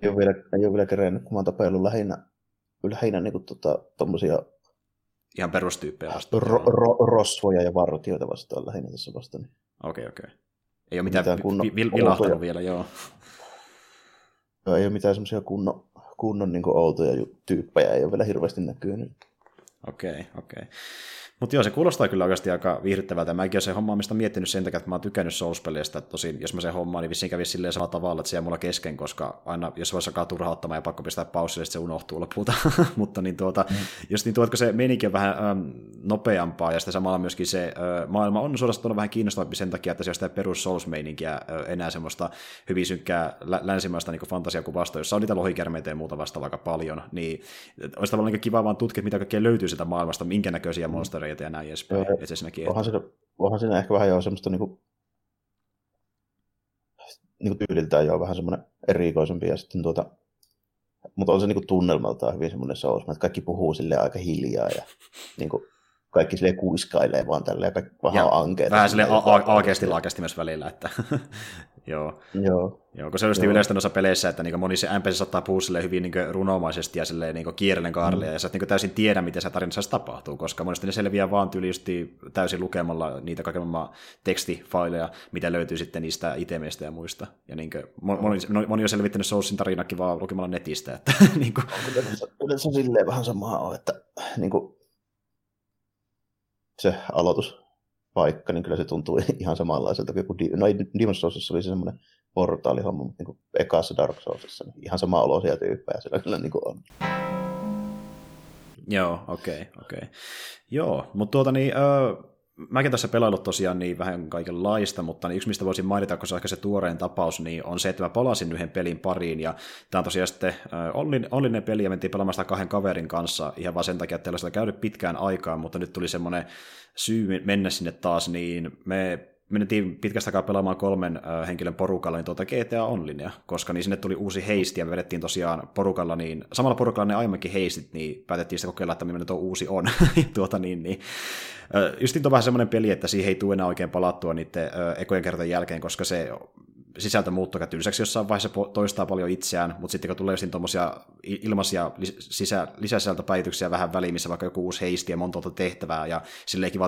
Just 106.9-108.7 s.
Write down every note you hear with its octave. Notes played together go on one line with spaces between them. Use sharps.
D#3 F#3 G3 C4 E4
F#3
G#3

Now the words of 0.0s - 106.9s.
Ei ole vielä, ei ole vielä kerennyt, kun mä oon tapellut lähinnä, lähinnä niin kuin, tota, tommosia Ihan perustyyppejä vastaan. Ro- ro- rosvoja ja vartioita vastaan lähinnä tässä vastaan. Okei, okay, okei. Okay. Ei ole mitään, mitään kunnon, vi- vilahtanut vielä, joo. joo. Ei ole mitään semmoisia kunnon, kunnon niin outoja tyyppejä, ei ole vielä hirveästi näkynyt. Okei, okay, okei. Okay. Mutta joo, se kuulostaa kyllä oikeasti aika viihdyttävältä. Mäkin olen se hommaamista miettinyt sen takia, että mä oon tykännyt Souls-peleistä. Tosin, jos mä sen hommaan, niin vissiin kävisi silleen samalla tavalla, että se jää mulla kesken, koska aina, jos voisi alkaa turhauttamaan ja pakko pistää paussille, se unohtuu lopulta. Mutta niin tuota, mm. jos niin tuotko se menikin on vähän äm, nopeampaa, ja sitten samalla myöskin se äh, maailma on suorastaan vähän kiinnostavampi sen takia, että se on sitä perus Souls-meininkiä äh, enää semmoista hyvin synkkää lä- länsimaista niin fantasiakuvasta, jossa on niitä lohikärmeitä ja muuta vasta aika paljon, niin olisi tavallaan niin kiva vaan tutkia, mitä kaikkea löytyy sitä maailmasta, minkä näköisiä mm. monstereita kavereita ja näin edespäin. Joo, että onhan, siinä, onhan siinä ehkä vähän jo semmoista niinku, niinku tyyliltään jo vähän semmoinen erikoisempi ja sitten tuota, mutta on se niinku tunnelmaltaan hyvin semmoinen sous, että kaikki puhuu sille aika hiljaa ja niinku, kaikki sille kuiskailee vaan tälleen, vähän ankeet. Vähän sille alkeasti laakesti myös välillä, että Joo. Joo. Joo, kun se on just yleistä noissa peleissä, että niin moni se NPC saattaa puhua hyvin niin runomaisesti ja silleen, niin kierrellen kaarelle, mm. ja sä et niin täysin tiedä, miten se tarinassa tapahtuu, koska monesti ne selviää vaan tyyli täysin lukemalla niitä kaiken tekstifaileja, mitä löytyy sitten niistä itemeistä ja muista. Ja niin kuin, moni, moni on selvittänyt Soulsin tarinakin vaan lukemalla netistä. Että, niin kuin... Yleensä silleen vähän samaa että niin kuin, se aloitus paikka, niin kyllä se tuntuu ihan samanlaiselta kuin no Demon's Soulsissa oli se semmoinen portaalihomma, mutta niin ekassa Dark Soulsissa niin ihan sama olosia tyyppejä siellä kyllä niin on.